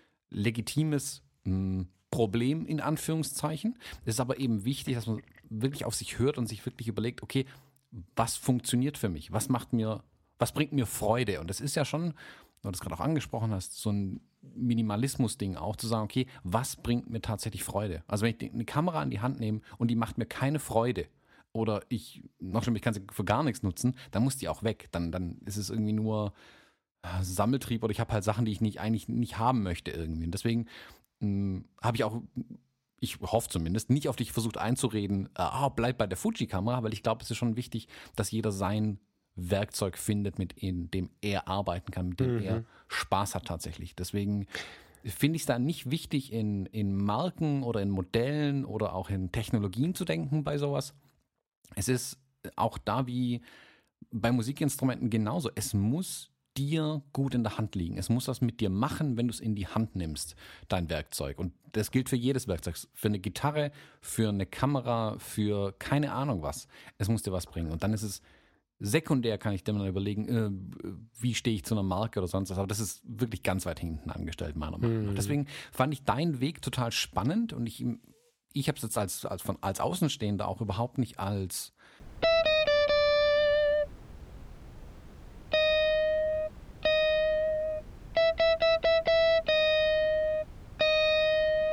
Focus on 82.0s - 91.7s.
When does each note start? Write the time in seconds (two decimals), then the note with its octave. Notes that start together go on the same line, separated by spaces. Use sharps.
82.24 E5
82.46 D#5
82.67 D5
82.89 D5
85.53 D#5
86.85 D#5
88.17 E5
88.40 E5
88.62 E5
88.85 E5
89.08 E5
89.48 D#5
90.81 D#5